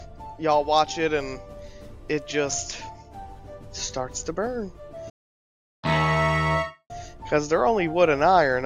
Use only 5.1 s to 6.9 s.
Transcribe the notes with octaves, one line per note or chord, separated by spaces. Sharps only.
D#2 E5 A#5 C#6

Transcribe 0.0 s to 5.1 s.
y'all watch it, and it just starts to burn.